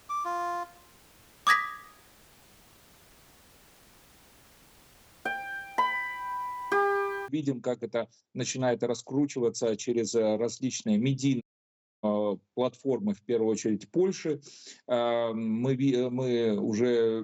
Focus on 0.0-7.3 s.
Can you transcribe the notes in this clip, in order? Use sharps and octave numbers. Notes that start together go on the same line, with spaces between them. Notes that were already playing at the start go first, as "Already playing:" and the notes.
D6
F4
D6 D#6 G#6 A#6 B6
G5
B5
G4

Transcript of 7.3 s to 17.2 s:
видим, как это начинает раскручиваться через э, различные медийные Э, платформы, в первую очередь Польши. Э, мы, мы уже